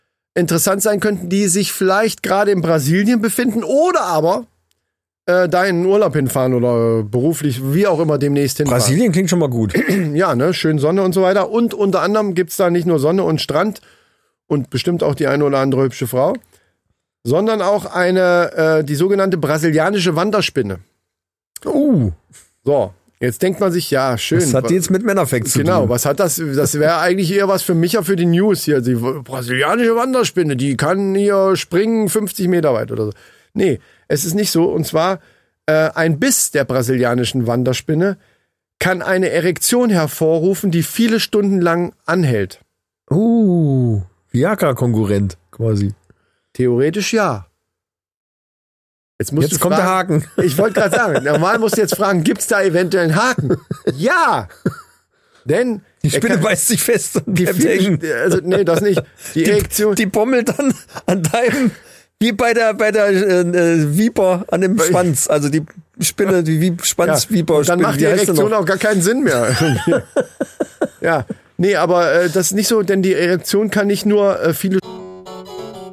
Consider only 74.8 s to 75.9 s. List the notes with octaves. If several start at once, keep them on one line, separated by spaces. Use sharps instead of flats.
F#3 A3 A#3
F#2
F3 F#3 D4 F#4 A4
F#4 G#4 B4 D5 B5
C#2 C#3 A3 E4 G4 C#5
F#3 G3 D6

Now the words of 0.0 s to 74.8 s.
interessant sein könnten, die sich vielleicht gerade in Brasilien befinden oder aber äh, da in den Urlaub hinfahren oder beruflich, wie auch immer demnächst hinfahren. Brasilien klingt schon mal gut. Ja, ne, schön Sonne und so weiter. Und unter anderem gibt's da nicht nur Sonne und Strand und bestimmt auch die eine oder andere hübsche Frau, sondern auch eine, äh, die sogenannte brasilianische Wanderspinne. Uh, So, jetzt denkt man sich, ja, schön. das hat die jetzt mit Männerfacts zu Genau, tun. was hat das? Das wäre eigentlich eher was für mich, ja für die News hier. Die brasilianische Wanderspinne, die kann hier springen 50 Meter weit oder so. Nee, es ist nicht so. Und zwar äh, ein Biss der brasilianischen Wanderspinne kann eine Erektion hervorrufen, die viele Stunden lang anhält. Uh, Viagra-Konkurrent quasi. Theoretisch ja. Jetzt, musst Jetzt du kommt der fragen, Haken. Ich wollte gerade sagen, normal musst du jetzt fragen, gibt's da eventuell einen Haken? Ja! Denn Die Spinne kann- beißt sich fest und die hängen. also nee, das nicht. Die Erektion. Die bommelt dann an deinem, wie bei der, bei der äh, äh, Viper an dem Schwanz. Also die Spinne, die Wie- Schwanzviper. und dann macht die Erektion auch gar keinen Sinn mehr. ja, nee, aber äh, das ist nicht so, denn die Erektion kann nicht nur äh, viele